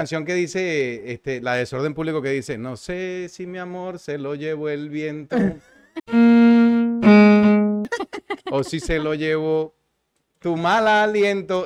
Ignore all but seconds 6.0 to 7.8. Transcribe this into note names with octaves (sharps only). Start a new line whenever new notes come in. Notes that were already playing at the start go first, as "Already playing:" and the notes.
A#3
G#3